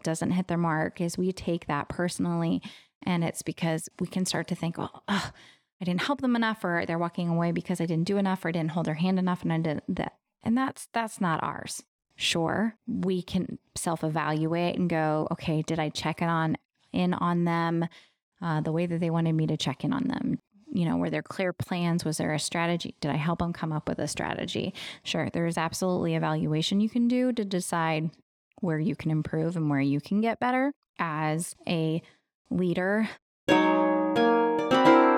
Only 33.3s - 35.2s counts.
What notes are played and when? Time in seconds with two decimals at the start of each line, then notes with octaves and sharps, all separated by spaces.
33.49 F#3 G#3 D#4 C#5
34.16 A#3 G#5
34.59 D5
34.71 C4 F#4 B5
34.85 D4 E4 A#4 C5